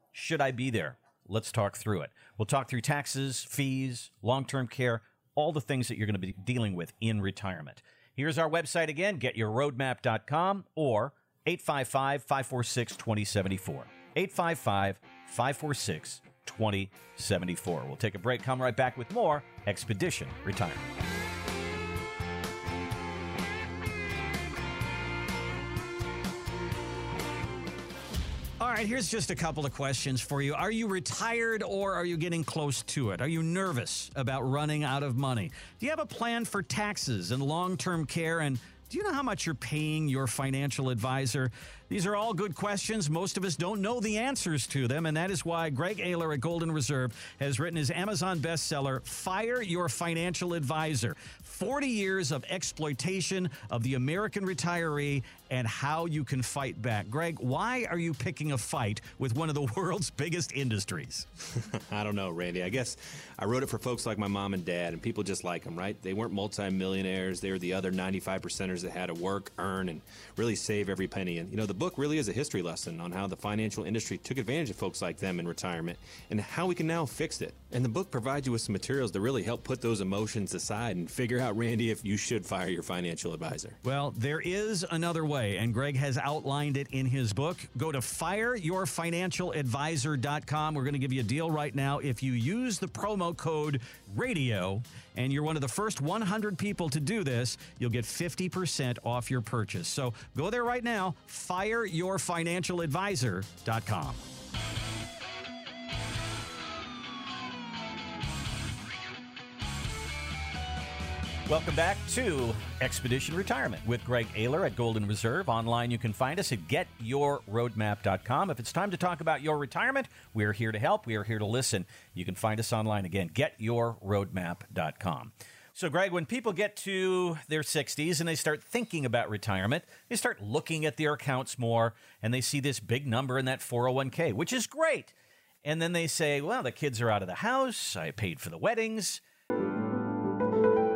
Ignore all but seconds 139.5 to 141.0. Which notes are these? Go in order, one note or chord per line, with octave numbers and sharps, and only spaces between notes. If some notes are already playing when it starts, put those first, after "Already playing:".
Already playing: A2 B3 D4 F4 G4 A4 B4
G3
A2
B3
D4
G3
A2 B4
A4
A3
B4
A2 G5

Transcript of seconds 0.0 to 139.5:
Should I be there? Let's talk through it. We'll talk through taxes, fees, long-term care, all the things that you're going to be dealing with in retirement. Here's our website again, getyourroadmap.com or 855 546 2074. 855 546 2074. We'll take a break, come right back with more Expedition Retirement. Right, here's just a couple of questions for you. Are you retired or are you getting close to it? Are you nervous about running out of money? Do you have a plan for taxes and long term care? And do you know how much you're paying your financial advisor? These are all good questions. Most of us don't know the answers to them, and that is why Greg Ayler at Golden Reserve has written his Amazon bestseller, Fire Your Financial Advisor 40 Years of Exploitation of the American Retiree and How You Can Fight Back. Greg, why are you picking a fight with one of the world's biggest industries? I don't know, Randy. I guess I wrote it for folks like my mom and dad, and people just like them, right? They weren't multimillionaires. They were the other 95 percenters that had to work, earn, and really save every penny. And, you know, the book really is a history lesson on how the financial industry took advantage of folks like them in retirement and how we can now fix it. And the book provides you with some materials to really help put those emotions aside and figure out, Randy, if you should fire your financial advisor. Well, there is another way, and Greg has outlined it in his book. Go to fireyourfinancialadvisor.com. We're going to give you a deal right now. If you use the promo code RADIO and you're one of the first 100 people to do this, you'll get 50% off your purchase. So go there right now, fireyourfinancialadvisor.com. Welcome back to Expedition Retirement with Greg Ayler at Golden Reserve. Online, you can find us at getyourroadmap.com. If it's time to talk about your retirement, we are here to help. We are here to listen. You can find us online again, getyourroadmap.com. So, Greg, when people get to their 60s and they start thinking about retirement, they start looking at their accounts more and they see this big number in that 401k, which is great. And then they say, well, the kids are out of the house. I paid for the weddings